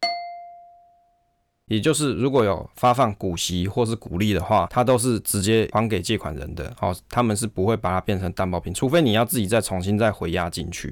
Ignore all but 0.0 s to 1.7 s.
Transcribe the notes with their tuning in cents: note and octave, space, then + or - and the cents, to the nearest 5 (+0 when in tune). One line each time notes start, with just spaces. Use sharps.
F5 -5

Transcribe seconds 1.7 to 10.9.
也就是如果有发放股息或是股利的话，它都是直接还给借款人的，好，他们是不会会把它变成担保品，除非你要自己再重新再回押进去。